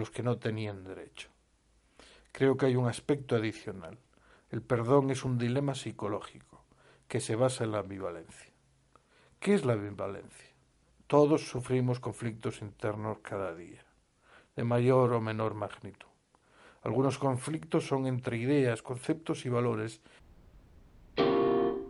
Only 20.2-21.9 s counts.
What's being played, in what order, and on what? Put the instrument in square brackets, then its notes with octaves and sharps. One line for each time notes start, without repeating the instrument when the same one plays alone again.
[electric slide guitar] B3 C#4 E4 F4 G4 A#4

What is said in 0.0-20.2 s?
los que no tenían derecho. Creo que hay un aspecto adicional. El perdón es un dilema psicológico que se basa en la ambivalencia. ¿Qué es la ambivalencia? Todos sufrimos conflictos internos cada día, de mayor o menor magnitud. Algunos conflictos son entre ideas, conceptos y valores,